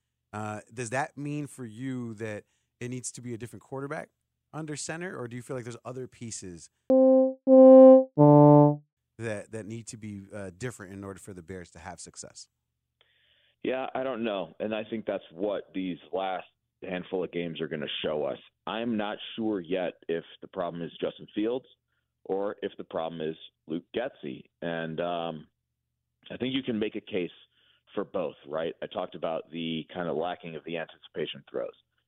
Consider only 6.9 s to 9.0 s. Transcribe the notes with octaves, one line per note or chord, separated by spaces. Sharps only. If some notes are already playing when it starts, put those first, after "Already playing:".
Already playing: C4
C4
D3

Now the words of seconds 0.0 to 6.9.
Uh, does that mean for you that it needs to be a different quarterback under center, or do you feel like there's other pieces